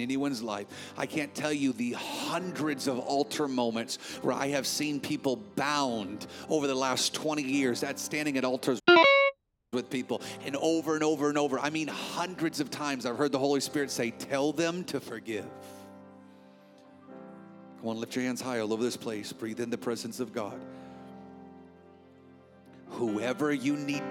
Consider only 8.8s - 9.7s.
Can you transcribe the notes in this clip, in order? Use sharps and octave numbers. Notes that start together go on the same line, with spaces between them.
F4
E4
C#5